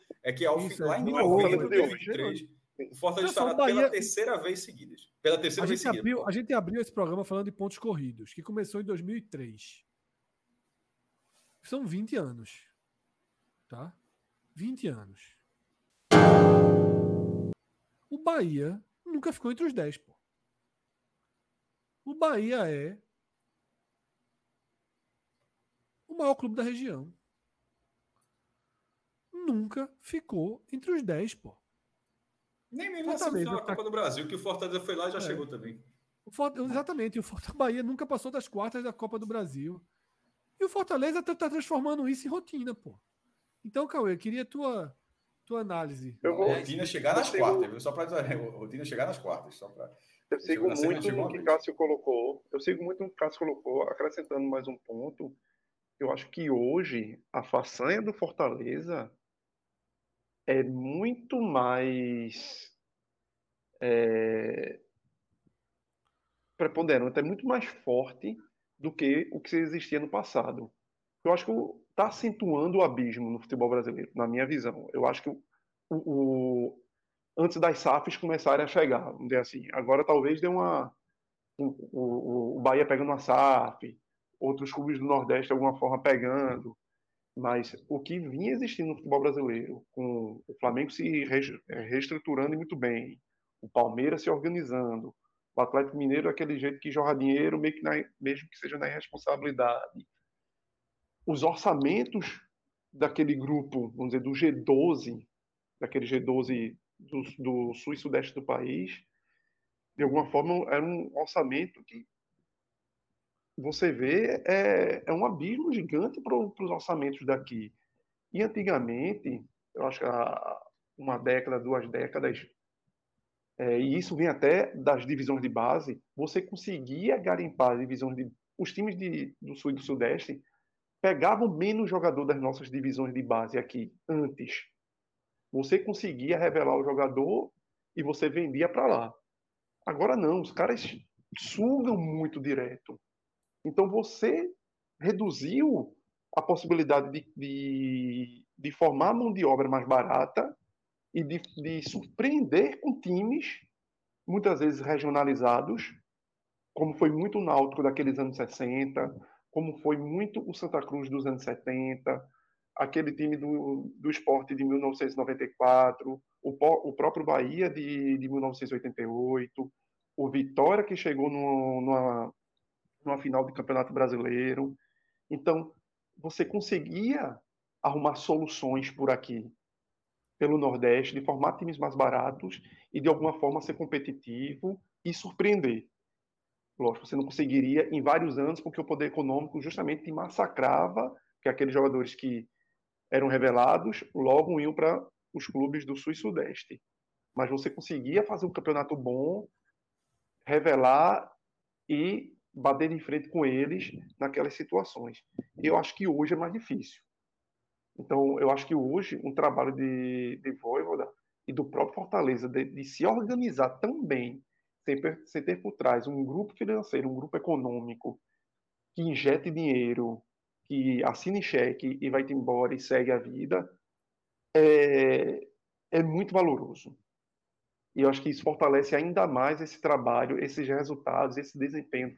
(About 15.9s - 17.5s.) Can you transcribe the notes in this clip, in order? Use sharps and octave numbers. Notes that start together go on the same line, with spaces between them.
F2 G#2 B2 D#3 G#3 D4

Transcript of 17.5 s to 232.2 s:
O Bahia nunca ficou entre os 10, pô. O Bahia é o maior clube da região. Nunca ficou entre os 10, pô. Nem mesmo na semifinal da Copa tá... do Brasil, que o Fortaleza foi lá e já é. chegou também. O Fort... Exatamente, o Fortaleza Bahia nunca passou das quartas da Copa do Brasil. E o Fortaleza está transformando isso em rotina, pô. Então, Cauê, eu queria tua, tua análise. Eu vou... Rotina chegar nas quartas, viu? Só para dizer, rotina chegar nas quartas. Só pra... Eu sigo muito no que Cássio colocou. Eu sigo muito no que Cássio colocou, acrescentando mais um ponto. Eu acho que hoje a façanha do Fortaleza é muito mais é, preponderante, é muito mais forte do que o que existia no passado. Eu acho que está acentuando o abismo no futebol brasileiro, na minha visão. Eu acho que o, o antes das SAFs começarem a chegar, vamos dizer assim. Agora talvez dê uma o, o, o Bahia pegando uma SAF, outros clubes do Nordeste de alguma forma pegando, mas o que vinha existindo no futebol brasileiro, com o Flamengo se reestruturando muito bem, o Palmeiras se organizando, o Atlético Mineiro aquele jeito que jorra dinheiro, meio que na, mesmo que seja na irresponsabilidade. Os orçamentos daquele grupo, vamos dizer, do G12, daquele G12 do, do sul e sudeste do país, de alguma forma era um orçamento que você vê é, é um abismo gigante para os orçamentos daqui. E antigamente, eu acho que há uma década, duas décadas, é, e isso vem até das divisões de base, você conseguia garimpar divisões de. Os times de, do Sul e do Sudeste pegavam menos jogador das nossas divisões de base aqui, antes. Você conseguia revelar o jogador e você vendia para lá. Agora não, os caras sugam muito direto. Então você reduziu a possibilidade de, de, de formar mão de obra mais barata e de, de surpreender com times, muitas vezes regionalizados, como foi muito o Náutico daqueles anos 60, como foi muito o Santa Cruz dos anos 70, aquele time do, do esporte de 1994, o, o próprio Bahia de, de 1988, o Vitória que chegou no, numa, numa final de campeonato brasileiro. Então, você conseguia arrumar soluções por aqui pelo Nordeste, de formar times mais baratos e de alguma forma ser competitivo e surpreender. Lógico, você não conseguiria em vários anos, porque o poder econômico justamente massacrava que aqueles jogadores que eram revelados logo iam para os clubes do Sul e Sudeste. Mas você conseguia fazer um campeonato bom, revelar e bater de frente com eles naquelas situações. Eu acho que hoje é mais difícil. Então, eu acho que hoje um trabalho de, de Voivoda e do próprio Fortaleza de, de se organizar tão bem, sem, sem, ter por trás um grupo financeiro, um grupo econômico que injete dinheiro, que assine cheque e vai-te embora e segue a vida, é, é muito valoroso. E eu acho que isso fortalece ainda mais esse trabalho, esses resultados, esse desempenho do